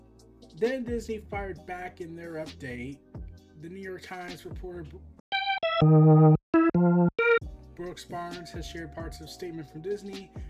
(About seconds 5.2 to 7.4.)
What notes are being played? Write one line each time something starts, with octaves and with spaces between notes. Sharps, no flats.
G5
E5
D#3
E4
F3
A#4